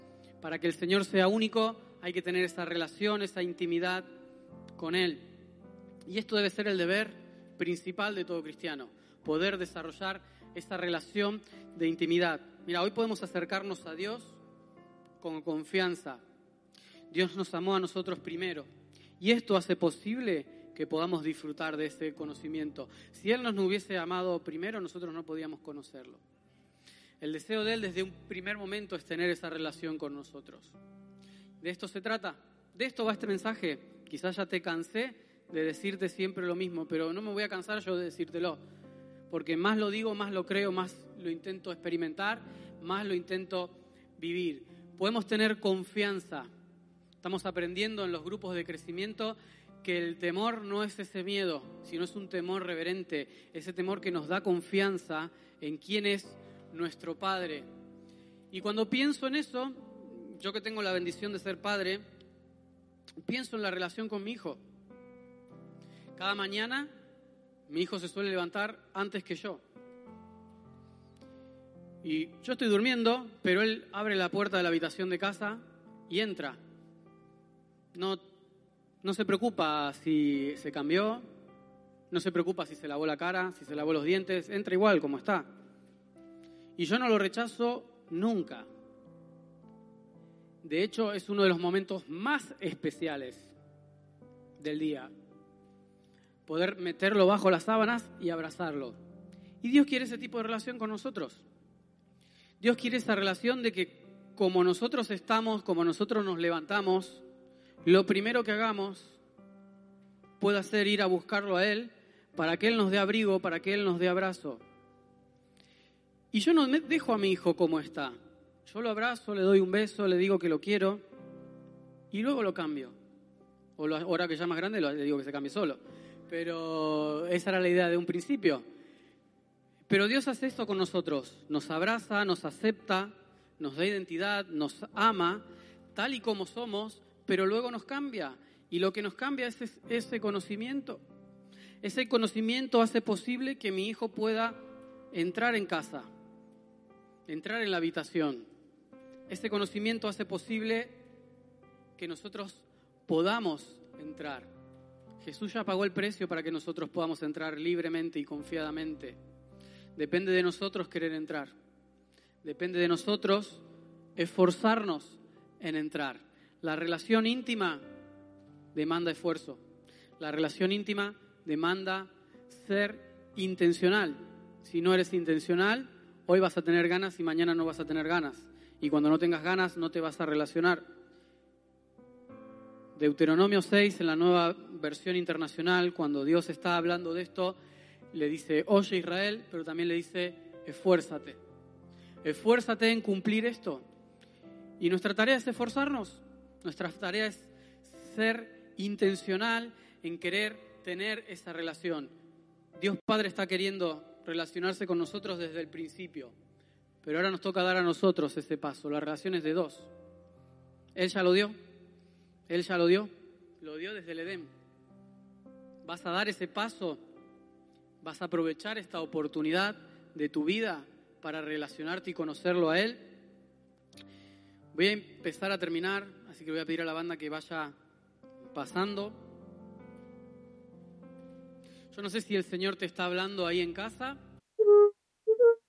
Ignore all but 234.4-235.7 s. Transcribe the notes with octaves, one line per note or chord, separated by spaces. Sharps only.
A4
G#4
A4
B4
A#4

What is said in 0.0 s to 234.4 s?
Para que el Señor sea único hay que tener esa relación, esa intimidad con Él. Y esto debe ser el deber principal de todo cristiano, poder desarrollar esa relación de intimidad. Mira, hoy podemos acercarnos a Dios con confianza. Dios nos amó a nosotros primero. Y esto hace posible que podamos disfrutar de ese conocimiento. Si Él nos no hubiese amado primero, nosotros no podíamos conocerlo. El deseo de Él desde un primer momento es tener esa relación con nosotros. De esto se trata. De esto va este mensaje. Quizás ya te cansé de decirte siempre lo mismo, pero no me voy a cansar yo de decírtelo. Porque más lo digo, más lo creo, más lo intento experimentar, más lo intento vivir. Podemos tener confianza. Estamos aprendiendo en los grupos de crecimiento que el temor no es ese miedo, sino es un temor reverente, ese temor que nos da confianza en quién es nuestro Padre. Y cuando pienso en eso, yo que tengo la bendición de ser padre, pienso en la relación con mi hijo. Cada mañana mi hijo se suele levantar antes que yo. Y yo estoy durmiendo, pero él abre la puerta de la habitación de casa y entra. No, no se preocupa si se cambió, no se preocupa si se lavó la cara, si se lavó los dientes, entra igual como está. Y yo no lo rechazo nunca. De hecho, es uno de los momentos más especiales del día. Poder meterlo bajo las sábanas y abrazarlo. Y Dios quiere ese tipo de relación con nosotros. Dios quiere esa relación de que como nosotros estamos, como nosotros nos levantamos, lo primero que hagamos pueda ser ir a buscarlo a Él para que Él nos dé abrigo, para que Él nos dé abrazo. Y yo no dejo a mi hijo como está. Yo lo abrazo, le doy un beso, le digo que lo quiero y luego lo cambio. O ahora que ya más grande le digo que se cambie solo. Pero esa era la idea de un principio. Pero Dios hace esto con nosotros. Nos abraza, nos acepta, nos da identidad, nos ama tal y como somos, pero luego nos cambia. Y lo que nos cambia es ese conocimiento. Ese conocimiento hace posible que mi hijo pueda entrar en casa, entrar en la habitación. Este conocimiento hace posible que nosotros podamos entrar. Jesús ya pagó el precio para que nosotros podamos entrar libremente y confiadamente. Depende de nosotros querer entrar. Depende de nosotros esforzarnos en entrar. La relación íntima demanda esfuerzo. La relación íntima demanda ser intencional. Si no eres intencional, Hoy vas a tener ganas y mañana no vas a tener ganas. Y cuando no tengas ganas no te vas a relacionar. Deuteronomio 6, en la nueva versión internacional, cuando Dios está hablando de esto, le dice, oye Israel, pero también le dice, esfuérzate. Esfuérzate en cumplir esto. Y nuestra tarea es esforzarnos. Nuestra tarea es ser intencional en querer tener esa relación. Dios Padre está queriendo relacionarse con nosotros desde el principio. Pero ahora nos toca dar a nosotros ese paso. La relación es de dos. Él ya lo dio. Él ya lo dio. Lo dio desde el Edén. Vas a dar ese paso. Vas a aprovechar esta oportunidad de tu vida para relacionarte y conocerlo a Él. Voy a empezar a terminar, así que voy a pedir a la banda que vaya pasando. Yo no sé si el Señor te está hablando ahí en casa,